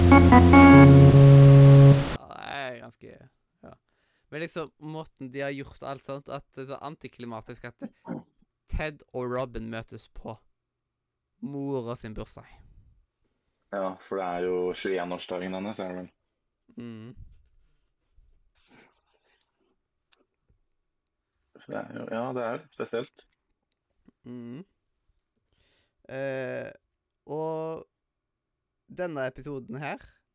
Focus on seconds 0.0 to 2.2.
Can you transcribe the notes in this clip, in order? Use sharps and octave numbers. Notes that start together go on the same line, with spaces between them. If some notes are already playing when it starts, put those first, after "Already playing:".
Already playing: F2
C#4
F2 B3
C#4
C#3
C#3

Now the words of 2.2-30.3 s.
det er ganske Ja. Men liksom, måten de har gjort alt sånt, at det er antiklimatisk at Ted og Robin møtes på mora sin bursdag. Ja, for det er jo 21-årsdagen hennes, er det vel. Mm. Så det er jo Ja, det er litt spesielt. Mm. Eh, og denne episoden her